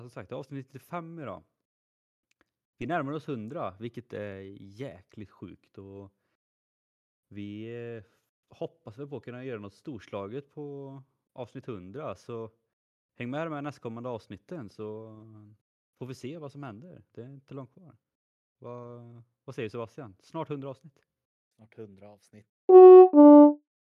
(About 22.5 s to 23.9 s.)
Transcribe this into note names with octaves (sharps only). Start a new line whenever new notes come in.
F#4
D4